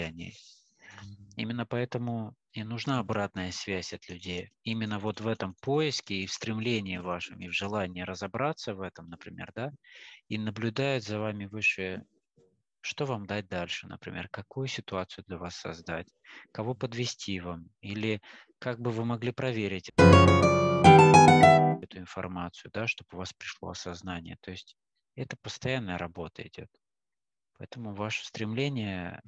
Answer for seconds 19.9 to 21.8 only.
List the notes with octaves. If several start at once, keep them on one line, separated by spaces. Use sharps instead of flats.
F#2 C#3 F3 B4
C#5
C#5
D5
D#3 G3 B3 G5
A5
G#5
F#5
E5